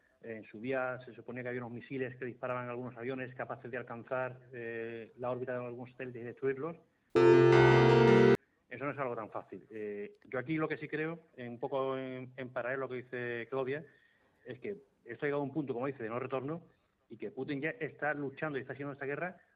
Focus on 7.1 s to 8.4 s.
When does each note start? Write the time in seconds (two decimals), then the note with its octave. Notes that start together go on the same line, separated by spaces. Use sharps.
7.15 C3 F4 A4
7.33 C3
7.52 C2
7.71 A#3
7.89 A#3
8.08 G3